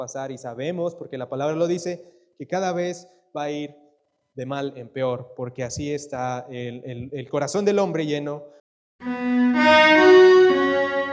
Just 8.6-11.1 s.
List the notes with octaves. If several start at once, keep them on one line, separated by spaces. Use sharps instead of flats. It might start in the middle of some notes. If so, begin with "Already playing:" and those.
B3
D#4
F#4
C#4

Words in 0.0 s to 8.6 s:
pasar y sabemos, porque la palabra lo dice, que cada vez va a ir de mal en peor, porque así está el, corazón del hombre lleno